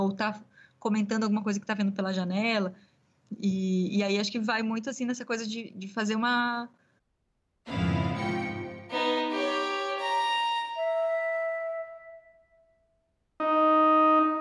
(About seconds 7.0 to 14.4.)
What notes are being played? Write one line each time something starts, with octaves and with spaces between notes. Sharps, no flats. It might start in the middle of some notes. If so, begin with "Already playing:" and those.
G#1 F2 C#3 B3 E4 F5
G#2 C3 F3 G5 C#7
B3 D#4
G4 C#5
A#5
E5
D#4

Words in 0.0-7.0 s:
Ou tá comentando alguma coisa que tá vendo pela janela. E, e aí acho que vai muito assim nessa coisa de, de fazer uma